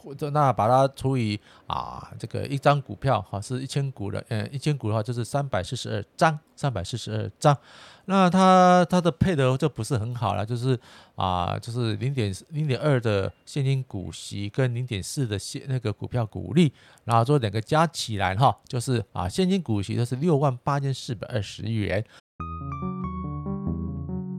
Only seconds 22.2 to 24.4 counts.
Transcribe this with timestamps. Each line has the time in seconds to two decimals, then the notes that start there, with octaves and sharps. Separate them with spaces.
22.40 E2 D#6
22.61 C#3
22.72 D6
22.82 F#3
23.04 D#2 C#6
23.24 D3
23.46 G3
23.66 E2
23.88 C#3
24.09 F#3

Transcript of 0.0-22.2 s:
那把它除以啊，这个一张股票哈，是一千股的，嗯，一千股的话就是三百四十二张，三百四十二张。那它它的配的就不是很好了，就是啊，就是零点零点二的现金股息跟零点四的现那个股票股利，然后说两个加起来哈，就是啊现金股息就是六万八千四百二十元